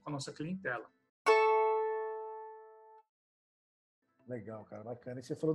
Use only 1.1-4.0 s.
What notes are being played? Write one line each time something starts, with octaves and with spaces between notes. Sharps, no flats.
A4 E5 C#6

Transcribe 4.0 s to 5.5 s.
Legal, cara, bacana. E você falou